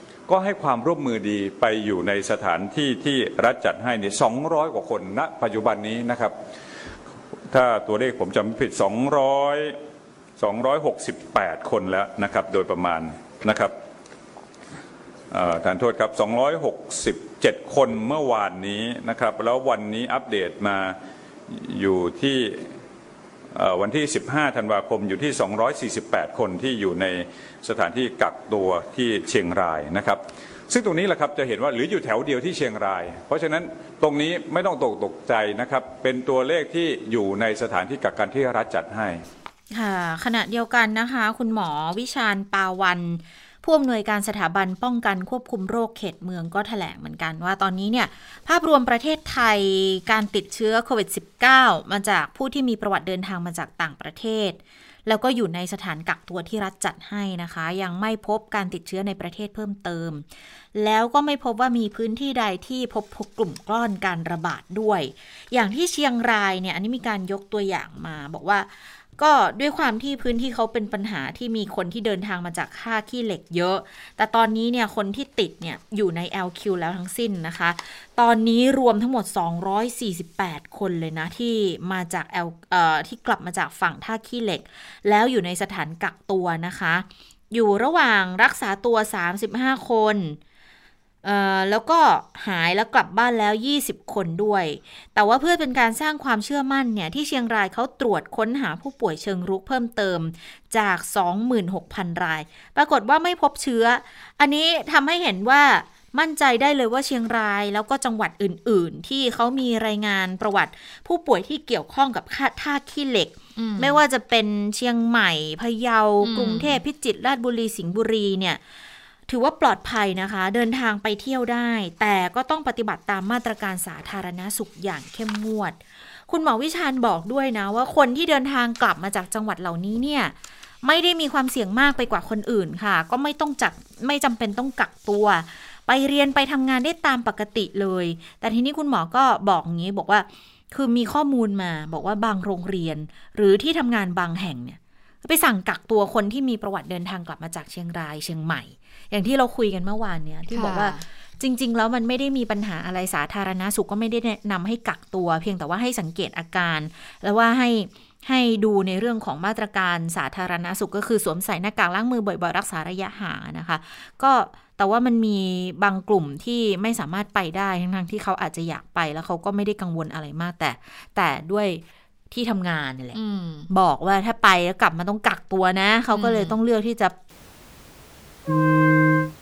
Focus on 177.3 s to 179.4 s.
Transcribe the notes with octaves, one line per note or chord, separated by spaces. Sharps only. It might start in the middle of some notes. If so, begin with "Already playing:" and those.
D#3 C5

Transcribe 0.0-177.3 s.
ก็ให้ความร่วมมือดีไปอยู่ในสถานที่ที่รัฐจัดให้เนี่ยสองกว่าคนณปัจจุบันนี้นะครับ ถ้าตัวเลขผมจำไม่ผิด 200 268 คนแล้วนะครับ โดยประมาณ นะครับทานโทษครับ 267 คนเมื่อวานนี้นะครับ แล้ววันนี้อัปเดตมา อยู่ที่ วันที่ 15 ธันวาคมอยู่ที่ 248 คนที่อยู่ใน สถานที่กักตัวที่เชียงรายนะครับซึ่งตรงนี้แหละครับจะเห็นว่าหรืออยู่แถวเดียวที่เชียงราย เพราะฉะนั้นตรงนี้ไม่ต้องตกตกใจนะครับ เป็นตัวเลขที่อยู่ในสถานที่กักกันที่รัฐจัดให้ค่ะขณะเดียวกันนะคะ คุณหมอวิชาญปาวันผู้อำนวยการสถาบันป้องกันควบคุมโรคเขตเมืองก็ถแถลงเหมือนกันว่าตอนนี้เนี่ยภาพรวมประเทศไทยการติดเชื้อโควิด -19 มาจากผู้ที่มีประวัติเดินทางมาจากต่างประเทศ แล้วก็อยู่ในสถานกักตัวที่รัฐจัดให้นะคะ ยังไม่พบการติดเชื้อในประเทศเพิ่มเติมแล้วก็ไม่พบว่ามีพื้นที่ใดที่พบกลุ่มก้อนการระบาดด้วยอย่างที่เชียงรายเนี่ยอันนี้มีการยกตัวอย่างมาบอกว่าก็ด้วยความที่พื้นที่เขาเป็นปัญหาที่มีคนที่เดินทางมาจากค่าขี้เหล็กเยอะ แต่ตอนนี้เนี่ยคนที่ติดเนี่ยอยู่ใน LQ แล้วทั้งสิ้นนะคะ ตอนนี้รวมทั้งหมด 248 คนเลยนะที่ มาจาก L เอ่อที่กลับมาจากฝั่งท่าขี้เหล็ก แล้วอยู่ในสถานกักตัวนะคะอยู่ระหว่างรักษาตัว 35 คน แล้วก็หายแล้วกลับบ้านแล้ว 20 คนด้วย แต่ว่าเพื่อเป็นการสร้างความเชื่อมั่นเนี่ยที่เชียงรายเขาตรวจค้นหาผู้ป่วยเชิงรุกเพิ่มเติมจาก 26,000 ราย ปรากฏว่าไม่พบเชื้ออันนี้ทำให้เห็นว่ามั่นใจได้เลยว่าเชียงรายแล้วก็จังหวัดอื่น ๆ ที่เขามีรายงานประวัติผู้ป่วยที่เกี่ยวข้องกับท่าขี้เหล็กไม่ว่าจะเป็นเชียงใหม่พะเยากรุงเทพพิจิตรราชบุรีสิงห์บุรีเนี่ยถือว่าปลอดภัยนะคะ เดินทางไปเที่ยวได้แต่ก็ต้องปฏิบัติตามมาตรการสาธารณาสุขอย่างเข้มงวดคุณหมอวิชาญบอกด้วยนะว่าคนที่เดินทางกลับมาจากจังหวัดเหล่านี้เนี่ยไม่ได้มีความเสี่ยงมากไปกว่าคนอื่นค่ะ ก็ไม่ต้องจักไม่จำเป็นต้องกักตัวไปเรียนไปทำงานได้ตามปกติเลยแต่ทีนี้คุณหมอก็บอกอย่างนี้บอกว่าคือมีข้อมูลมาบอกว่าบางโรงเรียนหรือที่ทำงานบางแห่งเนี่ยไปสั่งกักตัวคนที่มีประวัติเดินทางกลับมาจากเชียงรายเชียงใหม่อย่างที่เราคุยกันเมื่อวานเนี่ยที่บอกว่าจริง ๆ แล้วมันไม่ได้มีปัญหาอะไรสาธารณสุขก็ไม่ได้แนะนำให้กักตัว เพียงแต่ว่าให้สังเกตอาการแล้วว่าให้ให้ดูในเรื่องของมาตรการสาธารณสุขก็คือสวมใส่หน้ากากล้างมือบ่อยๆ รักษาระยะห่างนะคะก็แต่ว่ามันมีบางกลุ่มที่ไม่สามารถไปได้ทั้งๆที่เขาอาจจะอยากไปแล้วเขาก็ไม่ได้กังวลอะไรมากแต่แต่ด้วยที่ทำงานนี่แหละอืมบอกว่าถ้าไปแล้วกลับมาต้องกักตัวนะ เขาก็เลยต้องเลือกที่จะ